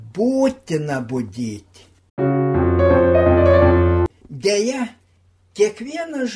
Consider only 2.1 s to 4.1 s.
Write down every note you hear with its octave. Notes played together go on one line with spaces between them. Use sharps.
C#3 F#4
F2
C#5
F2 C5
D#5
F2
D5
C#5
D5
F2